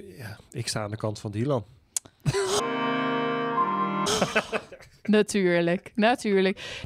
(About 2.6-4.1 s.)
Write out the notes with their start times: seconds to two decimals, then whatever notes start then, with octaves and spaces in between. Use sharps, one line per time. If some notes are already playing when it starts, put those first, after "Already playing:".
Already playing: C3 D#3 A#3 C6
3.52 A#5
3.57 D#3 G3 D4 F4 C6